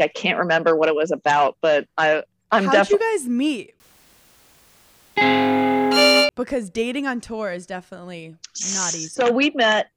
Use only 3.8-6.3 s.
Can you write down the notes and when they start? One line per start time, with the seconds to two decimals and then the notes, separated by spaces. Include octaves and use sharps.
5.17 C4 G#4
5.93 D5 F6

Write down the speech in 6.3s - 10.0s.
Because dating on tour is definitely not easy. So we met.